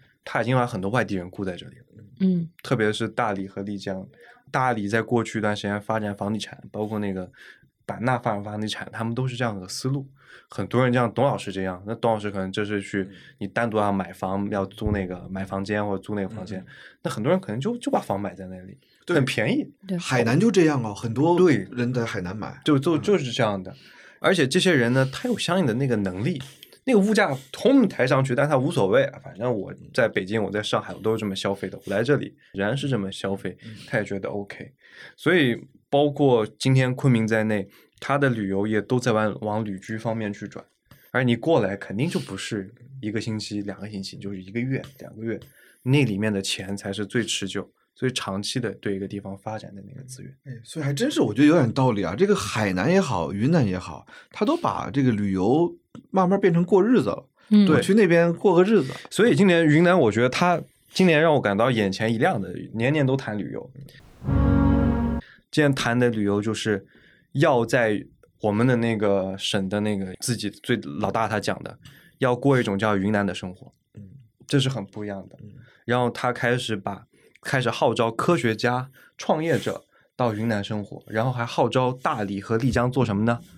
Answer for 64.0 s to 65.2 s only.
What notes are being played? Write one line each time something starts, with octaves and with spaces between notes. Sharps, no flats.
F#1 C#2 G2 C#3 A#3 C#4